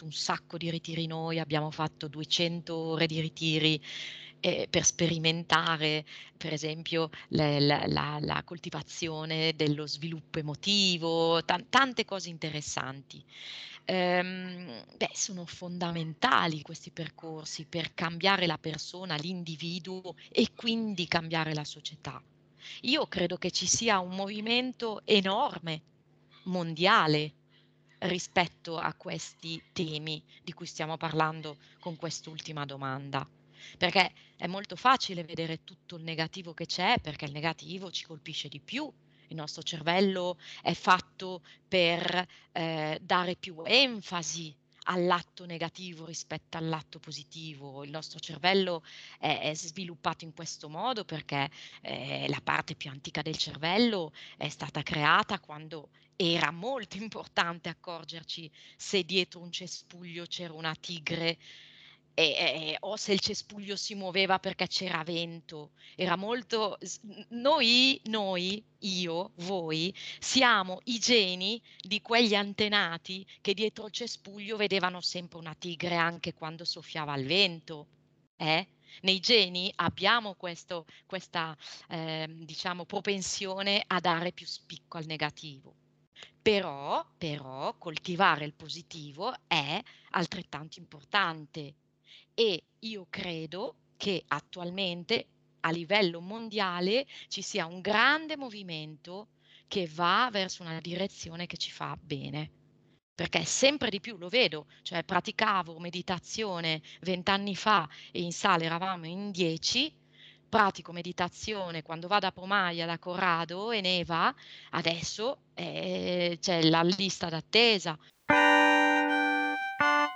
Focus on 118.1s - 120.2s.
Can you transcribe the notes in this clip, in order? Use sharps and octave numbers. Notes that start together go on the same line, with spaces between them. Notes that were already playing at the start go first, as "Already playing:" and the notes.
D4 B4 G5 A#5
G5
D4 F#5 C6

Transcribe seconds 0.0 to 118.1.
un sacco di ritiri noi, abbiamo fatto 200 ore di ritiri eh, per sperimentare, per esempio, le, la, la, la, coltivazione dello sviluppo emotivo, t- tante cose interessanti. Ehm, beh, sono fondamentali questi percorsi per cambiare la persona, l'individuo e quindi cambiare la società. Io credo che ci sia un movimento enorme, mondiale, rispetto a questi temi di cui stiamo parlando con quest'ultima domanda perché è molto facile vedere tutto il negativo che c'è, perché il negativo ci colpisce di più. Il nostro cervello è fatto per eh, dare più enfasi all'atto negativo rispetto all'atto positivo. Il nostro cervello è, è sviluppato in questo modo perché eh, la parte più antica del cervello è stata creata quando era molto importante accorgerci se dietro un cespuglio c'era una tigre e, e, o se il cespuglio si muoveva perché c'era vento. Era molto. Noi, noi, io, voi, siamo i geni di quegli antenati che dietro il cespuglio vedevano sempre una tigre anche quando soffiava il vento. Eh? Nei geni abbiamo questo, questa eh, diciamo, propensione a dare più spicco al negativo. Però, però coltivare il positivo è altrettanto importante e io credo che attualmente a livello mondiale ci sia un grande movimento che va verso una direzione che ci fa bene. Perché sempre di più lo vedo, cioè praticavo meditazione vent'anni fa e in sala eravamo in dieci, pratico meditazione quando vado a Pomaia da Corrado e neva, adesso eh, c'è la lista d'attesa,